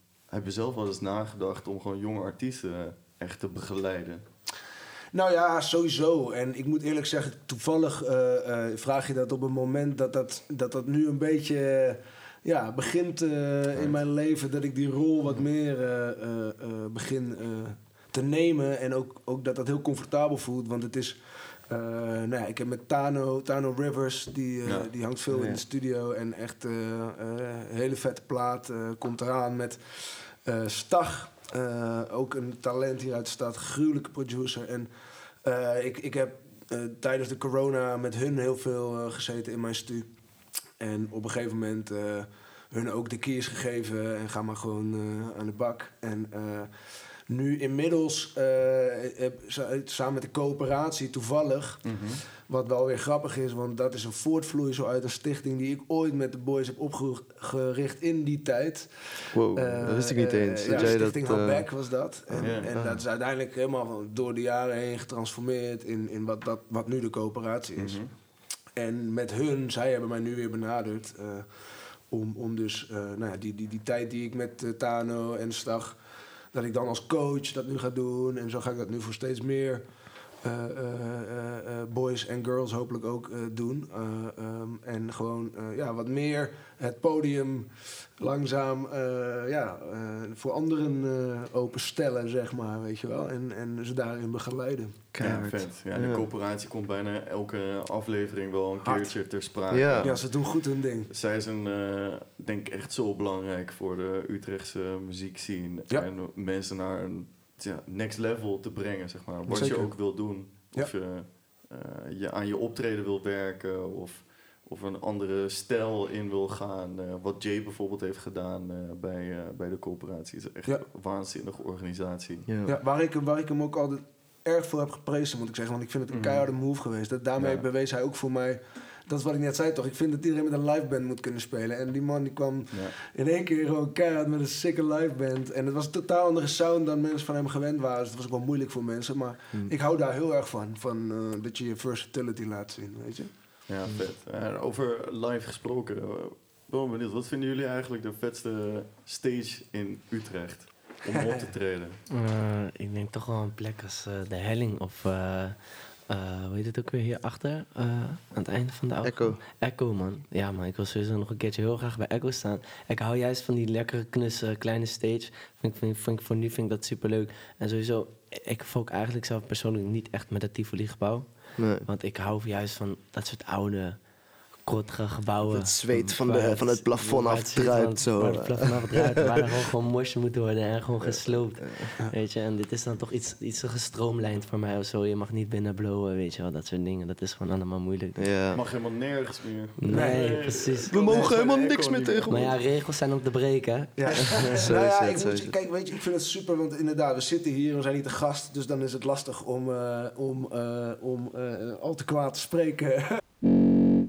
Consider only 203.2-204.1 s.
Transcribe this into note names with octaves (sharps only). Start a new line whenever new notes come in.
F#1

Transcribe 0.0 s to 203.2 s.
heb je zelf wel eens nagedacht om gewoon jonge artiesten echt te begeleiden. Nou ja, sowieso. En ik moet eerlijk zeggen, toevallig eh, eh, vraag je dat op een moment dat dat, dat, dat nu een beetje ja, begint eh, in mijn leven. Dat ik die rol wat meer eh, eh, begin te nemen. En ook, ook dat dat heel comfortabel voelt. Want het is... nou ja, ik heb met Tano, Tano Rivers, die, Ja. die hangt veel in de studio. En echt een hele vette plaat komt eraan met Stag. Eh, ook een talent hier uit de stad, gruwelijke producer. En eh, ik, ik heb eh, tijdens de corona met hun heel veel gezeten in mijn stu. En op een gegeven moment hun ook de keys gegeven en ga maar gewoon aan de bak. En nu inmiddels, samen met de coöperatie toevallig, wat wel weer grappig is, want dat is een voortvloeisel uit een stichting die ik ooit met de boys heb opgericht in die tijd. Wow, Eh, dat wist ik niet eh, eens. ja, dat jij Stichting dat, eh, Back was dat. En, Ja. en dat is uiteindelijk helemaal door de jaren heen getransformeerd in, in wat, dat, wat nu de coöperatie is. Mhm. En met hun, zij hebben mij nu weer benaderd. eh, om, om dus eh, nou ja, die, die, die tijd die ik met eh, Tano en Stag. dat ik dan als coach dat nu ga doen. En zo ga ik dat nu voor steeds meer eh, eh, eh, eh, boys en girls hopelijk ook eh, doen. Eh, ehm, en gewoon eh, ja, wat meer het podium langzaam eh, ja, eh, voor anderen eh, openstellen, zeg maar. Weet je wel. En, en ze daarin begeleiden. Ja, vet. Ja, de Ja. coöperatie komt bijna elke aflevering wel een Hard. keertje ter sprake. Ja. Ja, ze doen goed hun ding. Zij zijn, eh, denk ik, echt zo belangrijk voor de Utrechtse muziekscene. Ja. En mensen naar een ja, next level te brengen, zeg maar. Wat Zeker. je ook wil doen. Of je, eh, je aan je optreden wil werken. Of, of een andere stijl in wil gaan. Eh, wat Jay bijvoorbeeld heeft gedaan eh, bij, eh, bij de coöperatie. is echt Ja. een waanzinnige organisatie. Ja. Ja, waar, ik, hem- waar ik hem ook altijd erg veel heb geprezen, moet ik zeggen. Want ik vind het een Mhm. keiharde move geweest. Dat, daarmee Ja. bewees hij ook voor mij... Dat is wat ik net zei toch. Ik vind dat iedereen met een live band moet kunnen spelen. En die man die kwam Ja. in één keer gewoon keihard met een sikke live band. En het was een totaal andere sound dan mensen van hem gewend waren. Dus het was ook wel moeilijk voor mensen. Maar ik hou daar heel erg van. Van eh, dat je je versatility laat zien, weet je. Ja, vet. En over live gesproken, eh, ben wel benieuwd. Wat vinden jullie eigenlijk de vetste stage in Utrecht om op te treden? Eh, ik denk toch wel een plek als eh, de Helling of... eh, hoe heet het ook weer hierachter? Eh aan het einde van de auto. Echo. Echo, man. Ja, man. Ik wil sowieso nog een keertje heel graag bij Echo staan. Ik hou juist van die lekkere, knusse, kleine stage. Vind vind, vind voor nu vind ik dat superleuk. En sowieso, ik volk eigenlijk zelf persoonlijk niet echt met het Tivoli-gebouw. Nee. Want ik hou juist van dat soort oude, gebouwen. Het zweet van, de, van het plafond afdruipt. Zo. Waar het plafond afdruipt. waar er gewoon, gewoon mos moet worden en gewoon gesloopt. Weet je, en dit is dan toch iets, iets gestroomlijnd voor mij of zo. Je mag niet binnen blowen, weet je wel, dat soort dingen. Dat is gewoon allemaal moeilijk. Ja. Mag helemaal nergens meer. Nee, precies. We mogen helemaal niks meer tegen Maar ja, regels zijn om te breken. Ja, Zo nou is ja, het, ik moet, kijk, weet je, ik vind het super, want inderdaad, we zitten hier, we zijn niet te gast, dus dan is het lastig om, eh, om, eh, om eh, al te kwaad te spreken